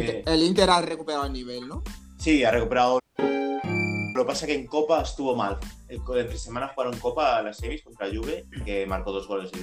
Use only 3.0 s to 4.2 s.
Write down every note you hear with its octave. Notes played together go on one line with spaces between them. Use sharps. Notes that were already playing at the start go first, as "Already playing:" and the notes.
C#4 G#4 A#4 G5
G#2 F3 D7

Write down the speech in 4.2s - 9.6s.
Lo que pasa es que en Copa estuvo mal. El- Entre semanas jugaron Copa a las semis contra Juve, que marcó dos goles el